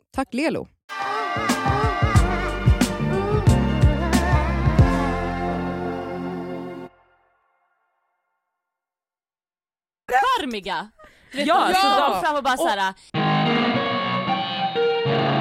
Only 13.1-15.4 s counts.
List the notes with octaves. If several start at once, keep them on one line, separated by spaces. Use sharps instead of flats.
D#3 G#3
A#3 B3
B1 C#5
F3 G5
A#4
A2 C#3